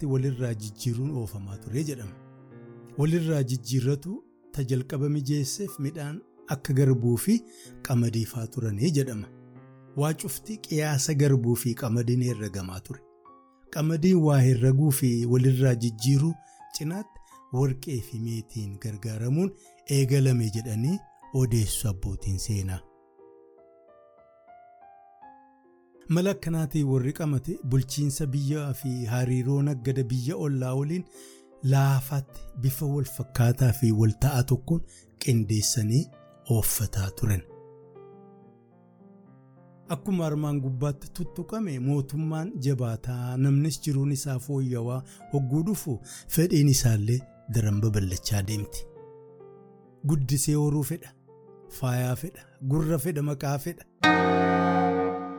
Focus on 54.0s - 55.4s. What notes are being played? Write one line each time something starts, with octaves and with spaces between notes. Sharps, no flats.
F#2 F3 D#4 F#5